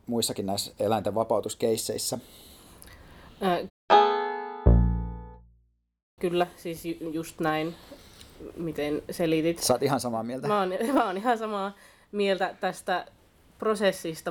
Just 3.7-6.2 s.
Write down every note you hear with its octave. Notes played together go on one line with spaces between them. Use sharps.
A3 B3 G#4
A#1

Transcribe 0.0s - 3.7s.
muissakin näissä eläinten vapautuskeisseissä. Äh,